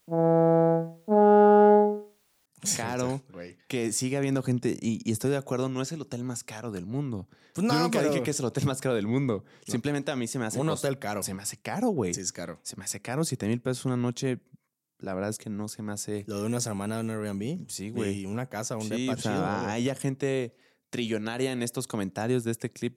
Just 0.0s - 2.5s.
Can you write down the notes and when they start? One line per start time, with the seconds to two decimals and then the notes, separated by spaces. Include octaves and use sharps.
0.10 E3
1.10 G#3